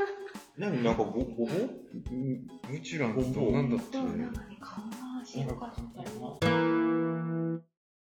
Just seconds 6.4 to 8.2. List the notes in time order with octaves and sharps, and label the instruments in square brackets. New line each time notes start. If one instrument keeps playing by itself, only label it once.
[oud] E3 A#3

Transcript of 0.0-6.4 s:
何なんかご、ごぼう？ムチュランってなんだってでもなんかね、顔が白かったり、